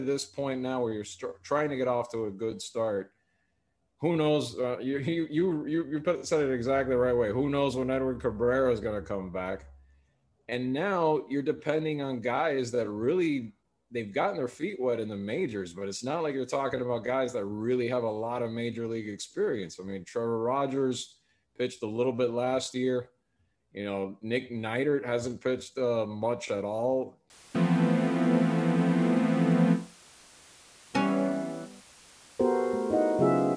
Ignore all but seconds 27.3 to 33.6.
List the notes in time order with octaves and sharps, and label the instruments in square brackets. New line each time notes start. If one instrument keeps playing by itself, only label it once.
[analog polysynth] E3 F3 A3 B3 C4
[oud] E3 C#4 [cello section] G3 B3
[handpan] B3 F#4 G4 A4 A#4 C5
A3
D#4 E4 F#4 D#5 F#5
C#3 F#3 B3 F4 G#4 E5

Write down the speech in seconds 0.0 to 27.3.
this point now where you're st- trying to get off to a good start. Who knows? Uh, you you you you said it exactly the right way. Who knows when Edward Cabrera is going to come back? And now you're depending on guys that really they've gotten their feet wet in the majors, but it's not like you're talking about guys that really have a lot of major league experience. I mean, Trevor Rogers pitched a little bit last year. You know, Nick Neidert hasn't pitched uh, much at all.